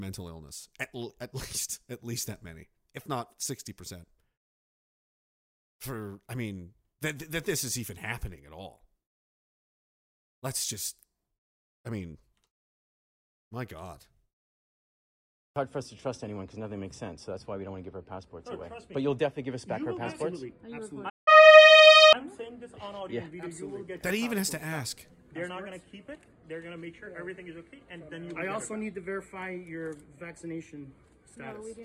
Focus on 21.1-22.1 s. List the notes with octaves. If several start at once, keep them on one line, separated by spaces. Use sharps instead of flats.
D#5